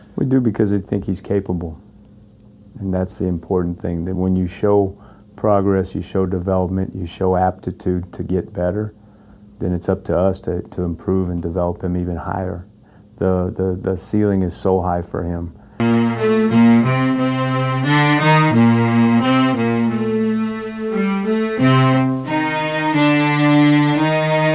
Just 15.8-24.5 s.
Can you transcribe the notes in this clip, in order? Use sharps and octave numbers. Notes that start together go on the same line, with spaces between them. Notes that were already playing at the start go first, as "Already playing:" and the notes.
Already playing: A#2 A#3
A3
A#2 A#3
C3 C4
C3 C4
D3 D4
D#3 D#4
A#2 A#3
C3 C4
A#2 A#3
A3
G3
A3
C3 C4
D#3 D#4
D3 D4
D#3 D#4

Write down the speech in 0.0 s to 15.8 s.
We do because we think he's capable. And that's the important thing that when you show progress, you show development, you show aptitude to get better, then it's up to us to, to improve and develop him even higher. The, the, the ceiling is so high for him,